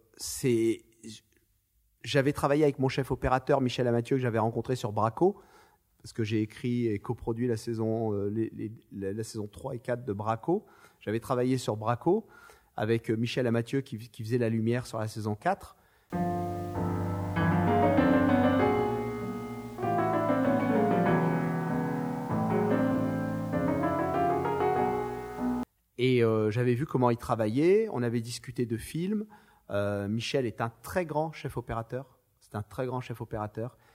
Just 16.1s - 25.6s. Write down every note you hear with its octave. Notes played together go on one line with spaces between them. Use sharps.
G1 F2 D3 F3
G1 F2 D3
G1 F2 D3 E3
F3
G#3 A#3
C#4 D#4
G1 F2 D3 C4 D4
C4 D4
B3 C#4
C4 D4
B1 A#2 F#4 G#4
B1 A#2
F#4
A1 A2 E3 F4 G4
E4 F#4
D4 E4
C4 D4
A1 A2 E3 B3 C#4
B3 C#4
A3
G#3 A#3
F3 G3
C#2 B2 E3 F#3
C#2 B2
A1 A2 E3
F#3 G#3
C4 D4
A1 A2 E3
F#1 F2 C#3 C4 D4
C#4 D#4
F4
D4 E4
E4 F#4
F#1 F2 C#3 F4 G4
F#4 G#4
G#4 A#4
F#4 G#4
B1 B2 F#4 G#4
B1 B2